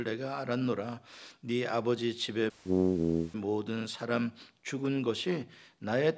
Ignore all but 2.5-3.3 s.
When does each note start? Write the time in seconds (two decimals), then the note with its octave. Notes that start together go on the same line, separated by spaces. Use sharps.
2.67 F#2
2.96 E2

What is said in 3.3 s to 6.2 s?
모든 사람 죽은 것이 나의